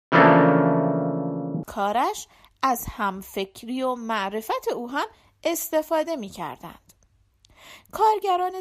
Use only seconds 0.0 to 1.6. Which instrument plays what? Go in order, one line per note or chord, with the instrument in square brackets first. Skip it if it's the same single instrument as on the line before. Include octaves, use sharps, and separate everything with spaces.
[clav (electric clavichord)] C#3 E3 F3 A3 A#3 D4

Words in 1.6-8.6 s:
کارش از همفکری و معرفت او هم استفاده می کردند. کارگران